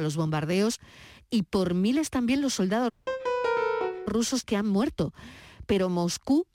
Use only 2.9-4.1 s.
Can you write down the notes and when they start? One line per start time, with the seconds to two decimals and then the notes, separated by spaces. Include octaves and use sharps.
3.07 C5
3.25 B4
3.44 A#4
3.57 A4
3.81 F#4